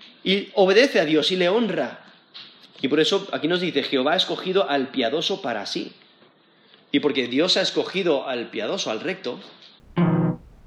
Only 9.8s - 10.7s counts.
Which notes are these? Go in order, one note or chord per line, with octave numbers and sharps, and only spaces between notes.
B2 D#3 F3